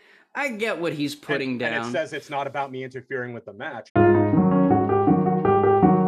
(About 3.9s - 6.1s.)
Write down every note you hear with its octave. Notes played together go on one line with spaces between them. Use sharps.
G#2 F4
D#4
D#3 F#3
C#4
G#2 F#4
G4
D#3 F#3 F#4
F#4
G#2 G4
G4
D#3 F#3 F#4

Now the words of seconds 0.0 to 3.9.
I get what he's putting and, down. And it says it's not about me interfering with the match.